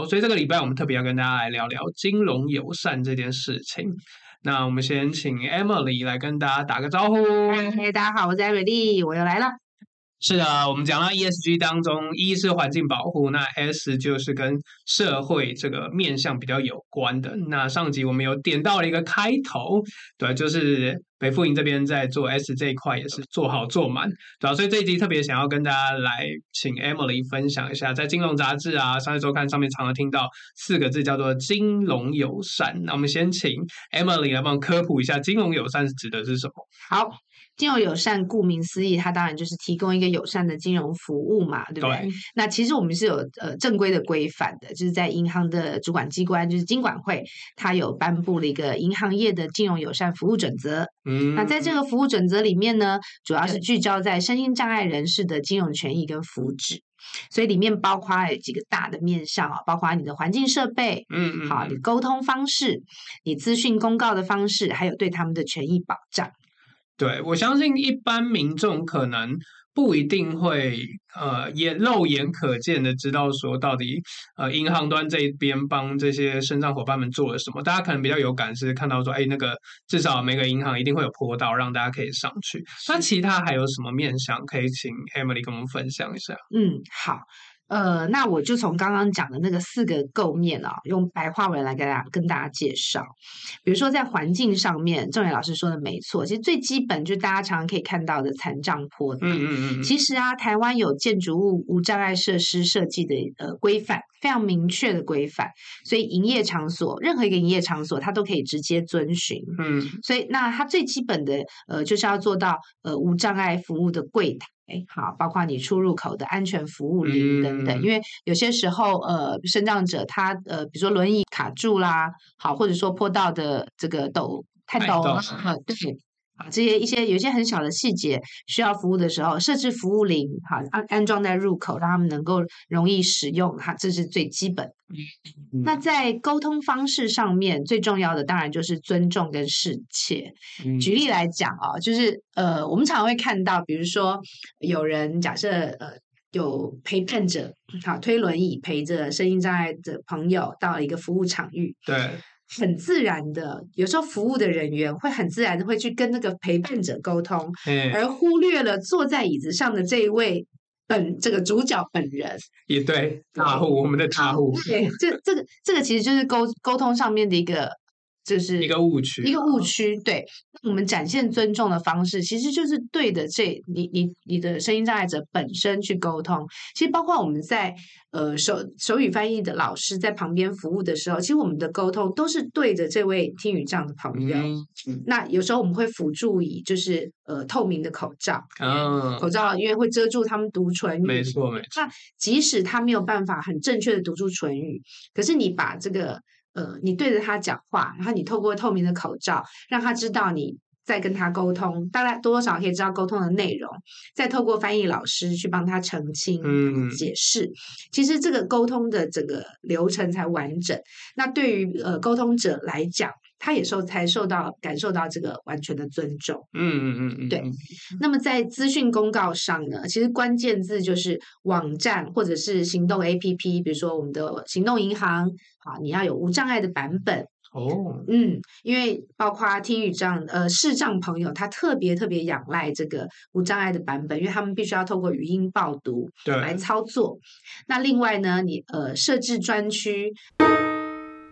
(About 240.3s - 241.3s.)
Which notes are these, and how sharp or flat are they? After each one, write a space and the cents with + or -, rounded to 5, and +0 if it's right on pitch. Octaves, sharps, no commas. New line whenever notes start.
D#4 +0 A4 +0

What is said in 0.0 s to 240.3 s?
所以这个礼拜我们特别要跟大家来聊聊金融友善这件事情。那我们先请 Emily 来跟大家打个招呼。嘿，大家好，我是 Emily，我又来了。是的，我们讲到 ESG 当中一是环境保护，那 S 就是跟社会这个面向比较有关的。那上集我们有点到了一个开头，对，就是。北富营这边在做 S 这一块也是做好做满，对吧？所以这一集特别想要跟大家来请 Emily 分享一下，在金融杂志啊、商业周刊上面常常听到四个字叫做“金融友善”。那我们先请 Emily 来帮我科普一下“金融友善”是指的是什么？好，金融友善顾名思义，它当然就是提供一个友善的金融服务嘛，对不对？对。那其实我们是有呃正规的规范的，就是在银行的主管机关，就是金管会，它有颁布了一个银行业的金融友善服务准则。嗯，那在这个服务准则里面呢，主要是聚焦在身心障碍人士的金融权益跟福祉，所以里面包括有几个大的面向啊，包括你的环境设备，嗯嗯，好，你沟通方式，你资讯公告的方式，还有对他们的权益保障。对，我相信一般民众可能。不一定会呃眼肉眼可见的知道说到底呃银行端这一边帮这些身障伙伴们做了什么，大家可能比较有感是看到说，哎，那个至少每个银行一定会有坡道让大家可以上去。那其他还有什么面向可以请 Emily 跟我们分享一下？嗯，好。呃，那我就从刚刚讲的那个四个构面啊，用白话文来给大家跟大家介绍。比如说在环境上面，郑伟老师说的没错，其实最基本就是大家常常可以看到的残障坡地。嗯嗯嗯。其实啊，台湾有建筑物无障碍设施设计的呃规范，非常明确的规范，所以营业场所任何一个营业场所，它都可以直接遵循。嗯。所以那它最基本的呃，就是要做到呃无障碍服务的柜台。哎，好，包括你出入口的安全服务铃等等，嗯、因为有些时候，呃，身障者他呃，比如说轮椅卡住啦，好，或者说坡道的这个陡太陡了，啊，对。啊，这些一些有一些很小的细节需要服务的时候，设置服务铃，哈，安安装在入口，让他们能够容易使用，哈，这是最基本。嗯、那在沟通方式上面，最重要的当然就是尊重跟适切。嗯、举例来讲啊，就是呃，我们常常会看到，比如说有人假设呃有陪伴者，好，推轮椅陪着身心障碍的朋友到一个服务场域，对。很自然的，有时候服务的人员会很自然的会去跟那个陪伴者沟通，嗯、而忽略了坐在椅子上的这一位本这个主角本人。也对，大户，我们的大户。对，这这个这个其实就是沟沟通上面的一个。这是一个误区，一个误区。对，我们展现尊重的方式，其实就是对的。这，你你你的声音障碍者本身去沟通，其实包括我们在呃手手语翻译的老师在旁边服务的时候，其实我们的沟通都是对着这位听语障的朋友。嗯、那有时候我们会辅助以就是呃透明的口罩，嗯、口罩因为会遮住他们读唇语，没错没错。那即使他没有办法很正确的读出唇语，可是你把这个。呃，你对着他讲话，然后你透过透明的口罩，让他知道你在跟他沟通，大概多多少少可以知道沟通的内容，再透过翻译老师去帮他澄清、嗯、解释，其实这个沟通的整个流程才完整。那对于呃沟通者来讲，他也受才受到感受到这个完全的尊重，嗯嗯嗯嗯，对。那么在资讯公告上呢，其实关键字就是网站或者是行动 APP，比如说我们的行动银行，啊，你要有无障碍的版本哦，嗯，因为包括听语障呃视障朋友，他特别特别仰赖这个无障碍的版本，因为他们必须要透过语音报读来操作。那另外呢，你呃设置专区。